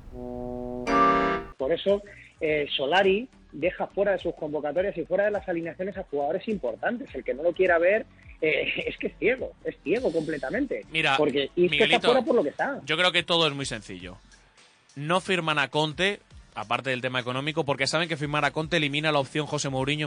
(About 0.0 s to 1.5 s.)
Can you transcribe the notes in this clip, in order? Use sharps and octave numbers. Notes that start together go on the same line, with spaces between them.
B2
E3 G3 A#3 C#4 D6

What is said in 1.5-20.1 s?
Por eso eh, Solari deja fuera de sus convocatorias y fuera de las alineaciones a jugadores importantes. El que no lo quiera ver eh, es que es ciego, es ciego completamente. Mira, porque Isco está Miguelito, fuera por lo que está. Yo creo que todo es muy sencillo. No firman a Conte, aparte del tema económico, porque saben que firmar a Conte elimina la opción José Mourinho